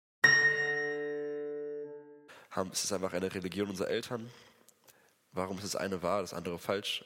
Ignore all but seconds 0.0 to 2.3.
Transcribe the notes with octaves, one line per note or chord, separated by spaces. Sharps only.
D3 A#6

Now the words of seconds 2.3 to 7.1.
Ist es einfach eine Religion unserer Eltern? Warum ist das eine wahr, das andere falsch?